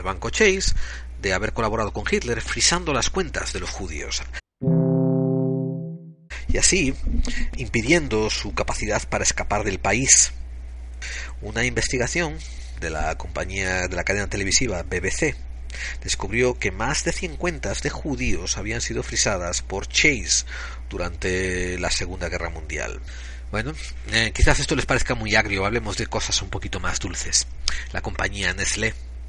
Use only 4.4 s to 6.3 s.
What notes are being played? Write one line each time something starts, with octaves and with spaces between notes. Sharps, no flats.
C3 E3 C4